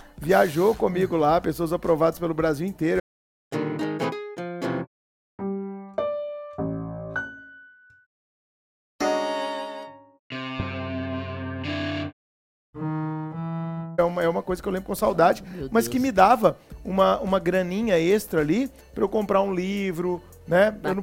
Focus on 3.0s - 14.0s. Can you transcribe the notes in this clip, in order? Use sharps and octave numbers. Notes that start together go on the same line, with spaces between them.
A#2 D3 D#3 G3
D#3 G#3 D#4
E3 A3 C4 F#4 G#4 B4
G#4
F3
F2 C3 E3 F3 C#4
G3
D5
A1
F#6
G#3 C#4 D4 F#4 D#5 A#5
C3
F#2 C4
D3 E4
D#3
E3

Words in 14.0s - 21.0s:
É uma, é uma coisa que eu lembro com saudade, mas Deus. que me dava uma, uma graninha extra ali pra eu comprar um livro, né? Eu não Bacana.